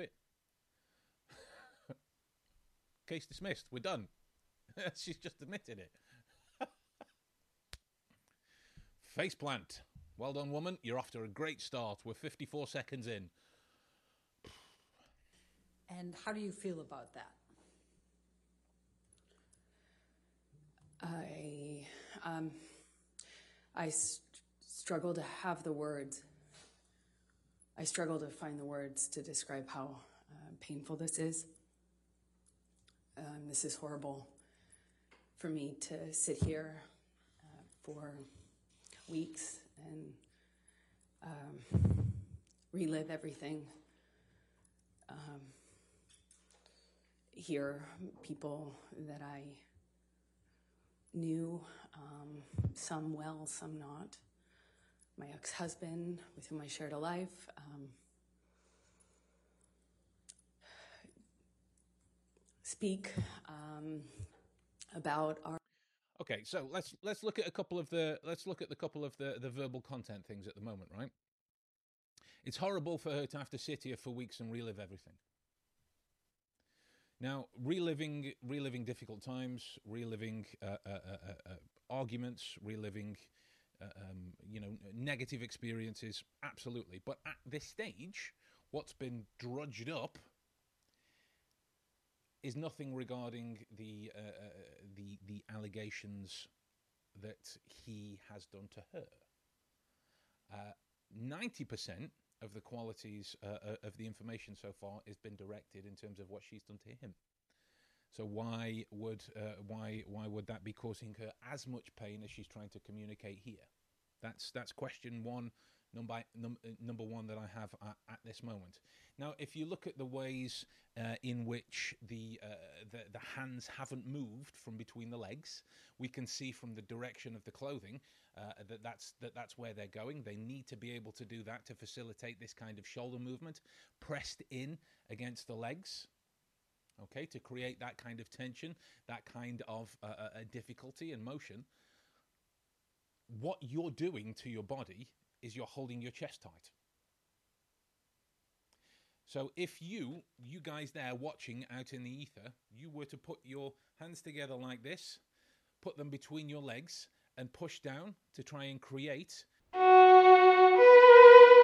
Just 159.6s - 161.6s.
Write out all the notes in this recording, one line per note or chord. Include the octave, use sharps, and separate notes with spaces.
F#4
B4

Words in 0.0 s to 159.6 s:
it. Case dismissed. We're done. She's just admitted it. Faceplant. Well done, woman. You're off to a great start. We're 54 seconds in. And how do you feel about that? I um, I st- struggle to have the words. I struggle to find the words to describe how uh, painful this is. Um, this is horrible for me to sit here uh, for weeks and um, relive everything. Um, hear people that I knew, um, some well, some not. My ex husband, with whom I shared a life. Um, speak um, about our. Okay, so let's let's look at a couple of the let's look at the couple of the the verbal content things at the moment, right? It's horrible for her to have to sit here for weeks and relive everything. Now, reliving reliving difficult times, reliving uh, uh, uh, uh, uh, arguments, reliving uh, um, you know negative experiences, absolutely. But at this stage, what's been drudged up is nothing regarding the the the allegations that he has done to her. Ninety percent of the qualities uh, uh, of the information so far has been directed in terms of what she's done to him. So why would uh, why why would that be causing her as much pain as she's trying to communicate here? That's that's question one, number num, uh, number one that I have at, at this moment. Now, if you look at the ways uh, in which the, uh, the the hands haven't moved from between the legs, we can see from the direction of the clothing uh, that that's that that's where they're going. They need to be able to do that to facilitate this kind of shoulder movement, pressed in against the legs okay, to create that kind of tension, that kind of uh, uh, difficulty and motion, what you're doing to your body is you're holding your chest tight. So if you, you guys there watching out in the ether, you were to put your hands together like this, put them between your legs, and push down to try and create